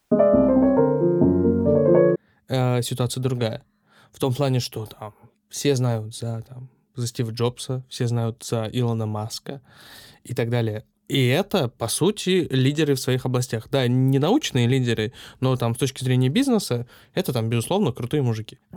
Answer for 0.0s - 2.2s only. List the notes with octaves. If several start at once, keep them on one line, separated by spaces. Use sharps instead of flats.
G#3
D5 E5
C2
C5
C4
C#5
D3 A#4 C5
F3
F#2
A#3
D3 D5
C#5
F3 C5
B4 C#5